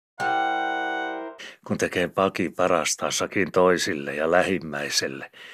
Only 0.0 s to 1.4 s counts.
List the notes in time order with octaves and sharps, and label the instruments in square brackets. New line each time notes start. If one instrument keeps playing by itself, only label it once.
[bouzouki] G3 [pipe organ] E4 A#4 C5 [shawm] F#5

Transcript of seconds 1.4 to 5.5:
kun tekee paki parastaassakin toisille ja lähimmäiselle